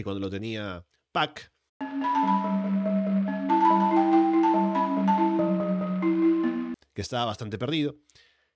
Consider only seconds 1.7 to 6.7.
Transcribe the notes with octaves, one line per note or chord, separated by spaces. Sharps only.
C#4
C#4 B5
A5
G3 B5
G3
G3
G3
G3
C#4
E4 A5
A5
B5
G3
A5
E4
G5
E4 G5
E4
A5
G3
C#4 B5
G3
A5
E4
F#3
F#3
F#3
E4
E4
B3